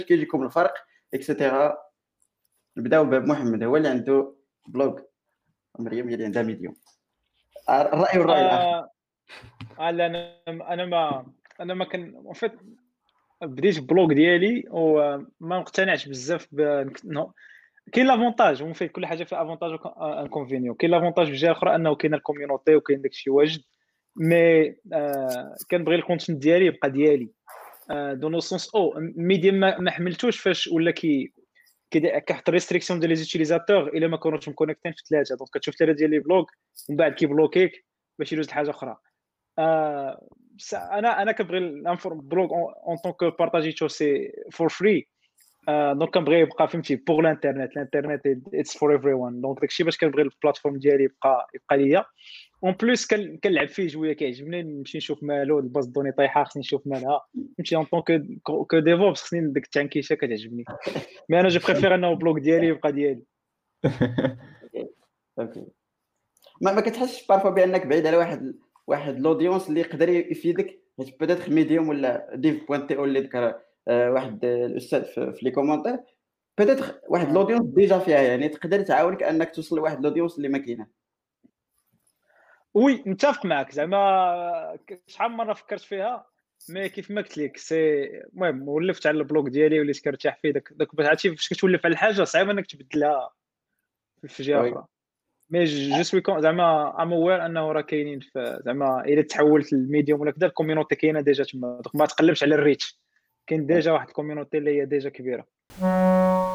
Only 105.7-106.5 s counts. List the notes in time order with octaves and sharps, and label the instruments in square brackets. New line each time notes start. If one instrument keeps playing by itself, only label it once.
[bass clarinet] F#3